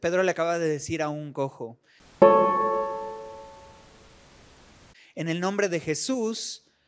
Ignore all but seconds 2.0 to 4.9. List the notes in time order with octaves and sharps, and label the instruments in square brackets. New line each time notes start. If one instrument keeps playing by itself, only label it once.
[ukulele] A4 C#5